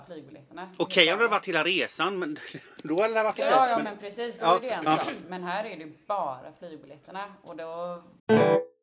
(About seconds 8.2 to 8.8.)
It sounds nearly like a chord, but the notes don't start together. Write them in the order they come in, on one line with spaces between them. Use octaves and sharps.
A3 D3 E3 G3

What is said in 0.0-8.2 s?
flygbiljetterna. Okej om det hade varit hela resan men då hade det varit Ja, ja men precis, då Ja, är det en ja. sak. Men här är det ju bara flygbiljetterna och då